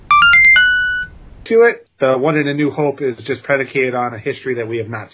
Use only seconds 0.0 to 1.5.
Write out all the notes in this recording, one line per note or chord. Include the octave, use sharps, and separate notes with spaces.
D6
F6
C7
C7
F#6